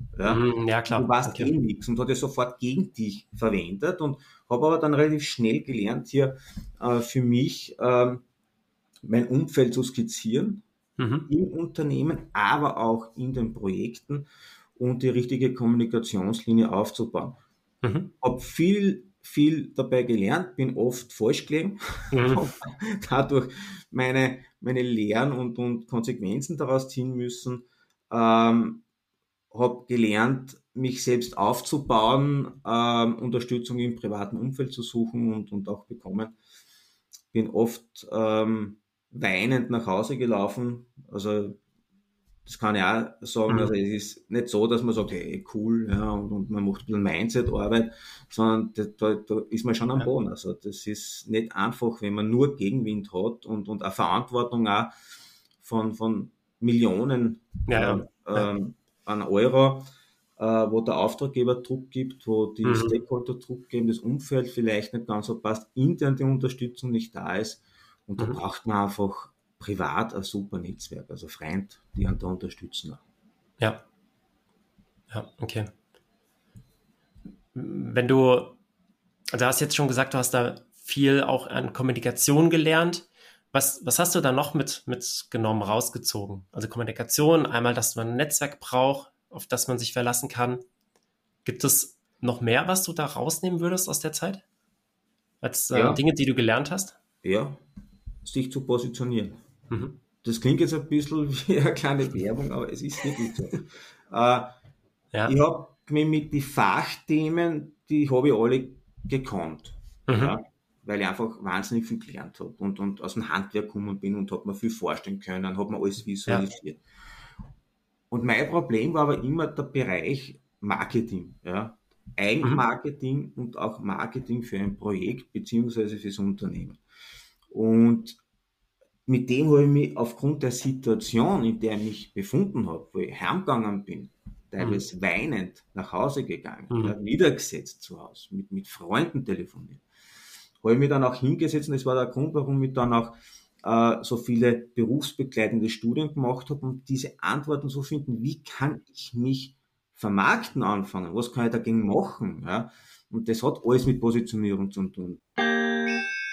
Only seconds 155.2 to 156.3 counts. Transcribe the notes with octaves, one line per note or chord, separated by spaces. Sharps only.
A#3 G4 G6 G#6
C#7 D#7 E7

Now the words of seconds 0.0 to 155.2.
Ja, mhm, ja klar. Du warst okay. eh nichts und hat er sofort gegen dich verwendet und habe aber dann relativ schnell gelernt, hier äh, für mich äh, mein Umfeld zu skizzieren, mhm. im Unternehmen, aber auch in den Projekten und die richtige Kommunikationslinie aufzubauen. Mhm. Hab viel, viel dabei gelernt, bin oft falsch gelegen, mhm. dadurch meine, meine Lehren und, und Konsequenzen daraus ziehen müssen. Ähm, habe gelernt, mich selbst aufzubauen, ähm, Unterstützung im privaten Umfeld zu suchen und, und auch bekommen. Bin oft ähm, weinend nach Hause gelaufen. Also das kann ich auch sagen, mhm. also es ist nicht so, dass man sagt, hey, cool, ja, und, und man macht ein bisschen Mindset-Arbeit, sondern da, da, da ist man schon am Boden. Also das ist nicht einfach, wenn man nur Gegenwind hat und, und eine Verantwortung auch von, von Millionen ja, äh, ja. Ähm, an Euro, äh, wo der Auftraggeber Druck gibt, wo die mhm. Stakeholder Druck geben, das Umfeld vielleicht nicht ganz so passt, intern die Unterstützung nicht da ist. Und da mhm. braucht man einfach privat ein super Netzwerk, also Freund, die einen da unterstützen. Ja. Ja, okay. Wenn du, du hast jetzt schon gesagt, du hast da viel auch an Kommunikation gelernt. Was, was hast du da noch mit, mitgenommen, rausgezogen? Also Kommunikation, einmal, dass man ein Netzwerk braucht, auf das man sich verlassen kann. Gibt es noch mehr, was du da rausnehmen würdest aus der Zeit? Als äh, ja. Dinge, die du gelernt hast? Ja, sich zu positionieren. Mhm. Das klingt jetzt ein bisschen wie eine kleine Werbung, aber es ist wirklich so. äh, ja. Ich habe mich mit den Fachthemen, die habe ich alle gekonnt. Mhm. Ja, weil ich einfach wahnsinnig viel gelernt habe und, und aus dem Handwerk gekommen bin und habe mir viel vorstellen können, habe mir alles visualisiert. Ja. Und mein Problem war aber immer der Bereich Marketing. Ja. Eigenmarketing mhm. und auch Marketing für ein Projekt beziehungsweise fürs Unternehmen. Und mit dem habe ich mich aufgrund der Situation, in der ich mich befunden habe, wo ich heimgegangen bin, teilweise mhm. weinend nach Hause gegangen, mhm. niedergesetzt zu Hause, mit, mit Freunden telefoniert, habe ich mich dann auch hingesetzt und das war der Grund, warum ich dann auch äh, so viele berufsbegleitende Studien gemacht habe, um diese Antworten zu finden, wie kann ich mich vermarkten anfangen, was kann ich dagegen machen, ja, und das hat alles mit Positionierung zu tun.